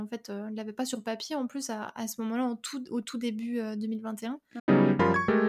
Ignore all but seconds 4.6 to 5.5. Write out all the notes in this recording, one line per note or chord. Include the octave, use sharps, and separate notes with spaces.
C#3 F#3 G3 B3 D#4
F#2 F3 G3 F4 A#4 B5
C#6 G#6
G#3 A3 G4 A4 A#4